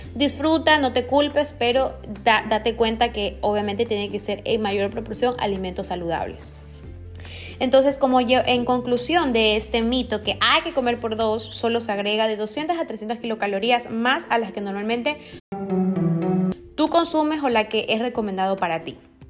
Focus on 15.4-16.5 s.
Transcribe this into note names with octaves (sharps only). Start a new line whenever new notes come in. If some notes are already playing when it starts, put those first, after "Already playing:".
G3
F#3
E3
F#3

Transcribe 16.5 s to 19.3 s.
tú consumes o la que es recomendado para ti.